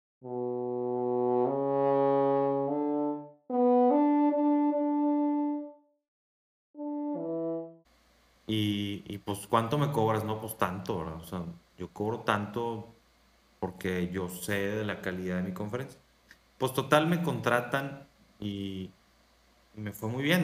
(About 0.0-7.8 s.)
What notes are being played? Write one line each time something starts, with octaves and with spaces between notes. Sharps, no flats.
B2
C#3
D3
B3
D4
D4
D4
D4
E3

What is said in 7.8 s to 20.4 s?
Y, y, pues, ¿cuánto me cobras? No, pues tanto, ¿verdad? O sea, yo cobro tanto porque yo sé de la calidad de mi conferencia. Pues total, me contratan y, y me fue muy bien.